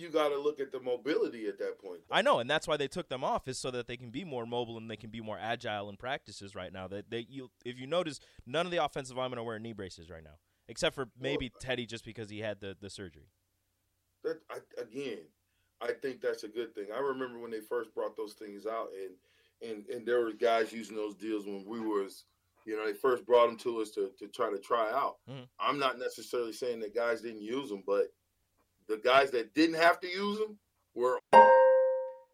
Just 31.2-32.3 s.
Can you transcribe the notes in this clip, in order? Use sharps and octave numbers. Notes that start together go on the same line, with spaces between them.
C5 A#5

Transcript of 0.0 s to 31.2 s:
you got to look at the mobility at that point. I know, and that's why they took them off is so that they can be more mobile and they can be more agile in practices right now. That they, you, if you notice, none of the offensive linemen are wearing knee braces right now. except for maybe uh, Teddy just because he had the the surgery. That I, again, I think that's a good thing. I remember when they first brought those things out, and and and there were guys using those deals when we was, you know, they first brought them to us to to try to try out. Mhm. I'm not necessarily saying that guys didn't use them, but the guys that didn't have to use them were